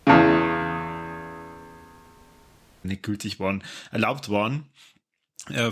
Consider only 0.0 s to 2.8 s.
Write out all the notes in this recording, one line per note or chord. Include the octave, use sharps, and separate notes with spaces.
E2 C#3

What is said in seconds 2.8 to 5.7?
nicht gültig waren, erlaubt waren. Äh,